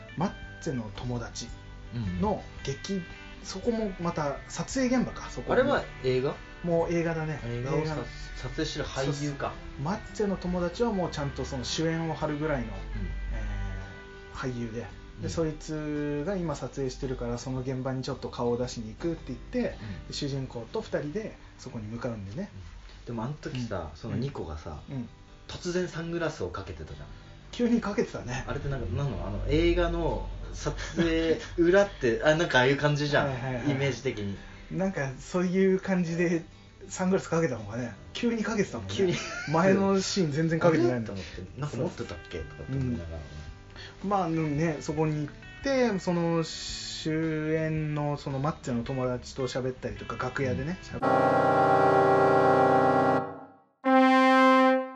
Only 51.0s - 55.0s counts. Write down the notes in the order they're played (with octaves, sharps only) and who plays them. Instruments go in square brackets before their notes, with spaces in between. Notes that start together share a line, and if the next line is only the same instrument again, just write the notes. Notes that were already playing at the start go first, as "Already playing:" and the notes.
[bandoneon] G2 C3 D#3 C4 C#4
[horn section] C4